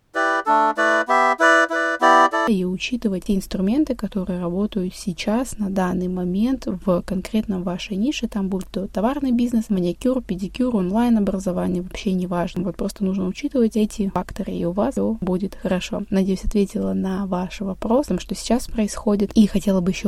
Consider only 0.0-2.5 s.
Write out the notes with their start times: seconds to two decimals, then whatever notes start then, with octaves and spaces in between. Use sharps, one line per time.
0.15 E4 G4 B4 D5
0.46 A3 D4 A4
0.77 A3 E4 B4 D5
1.08 B3 G4 E5
1.39 E4 B4 D5
1.70 E4 B4 D5
2.01 B3 E4 G4 D5
2.32 E4 A4 D5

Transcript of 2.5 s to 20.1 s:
и учитывать те инструменты, которые работают сейчас, на данный момент, в конкретно вашей нише, там будет то товарный бизнес, маникюр, педикюр, онлайн-образование, вообще не важно. Вот просто нужно учитывать эти факторы, и у вас все будет хорошо. Надеюсь, ответила на ваш вопрос, что сейчас происходит. И хотела бы еще